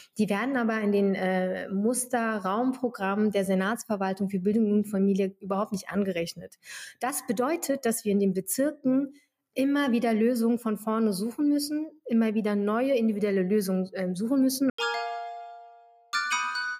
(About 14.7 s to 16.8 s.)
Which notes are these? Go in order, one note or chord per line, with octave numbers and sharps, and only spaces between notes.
A#4 G#5 A#5 D6 F6 G#6
F5
D6 F6 F#6 A6 D7
B5 D#6 G6 C#7 D#7 F#7
F#6